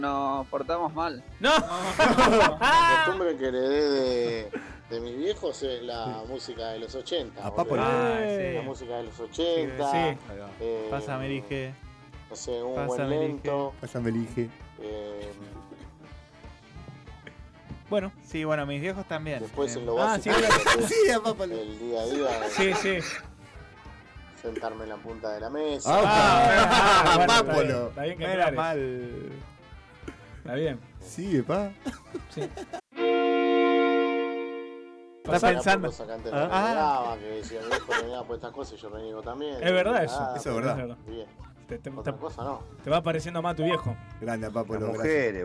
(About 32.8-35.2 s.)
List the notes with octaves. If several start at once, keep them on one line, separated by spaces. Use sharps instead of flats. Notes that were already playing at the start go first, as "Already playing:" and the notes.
C#4 F4 A#4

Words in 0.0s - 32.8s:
nos portamos mal. ¡No! La costumbre que heredé de, de mis viejos es la música de los 80. A Papo boludo. le- La música de los 80. Sí. eh, Pásame, dije. No sé, un Pásame, buen lento. Pásame el Ige. eh, Bueno, sí, bueno, mis viejos también. después Eh, en lo ah, básico. sí, es Sí, a Papo le- El día a día. Sí, sí. Sentarme en la punta de la mesa. Ah, Ah, bueno, Papo, está bien, Está bien que No era mal. Está bien. Sigue, pa. Sí. Está